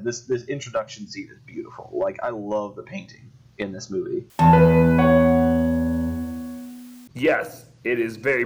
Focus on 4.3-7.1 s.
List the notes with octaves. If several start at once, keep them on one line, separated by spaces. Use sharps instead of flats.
E2 A5
B4
C#5 F#5